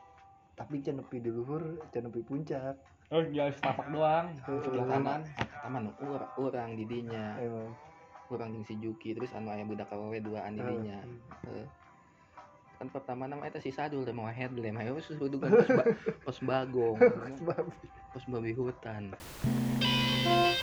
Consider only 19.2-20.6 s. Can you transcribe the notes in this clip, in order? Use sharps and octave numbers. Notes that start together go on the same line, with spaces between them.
C3 A3 B3
C5 B5
F4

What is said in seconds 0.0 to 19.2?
Tapi can nepi di luhur, can nepi puncak. Oh, jalan setapak doang. Sebelah kanan. mah nu urang urang di dinya Emang. urang jeung si Juki terus anu aya budak awewe duaan di dinya Heeh. kan pertama nama eta si Sadul teh mau headlem ayo susu dugan pos, ba- pos bagong. Pos babi. Hutan.